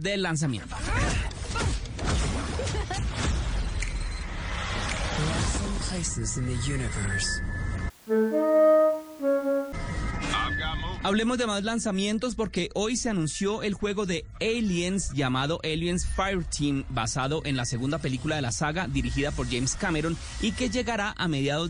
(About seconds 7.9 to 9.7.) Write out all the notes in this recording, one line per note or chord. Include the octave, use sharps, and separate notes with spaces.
A3
D#4
C#4
C#4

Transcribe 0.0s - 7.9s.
del lanzamiento. places in the universe.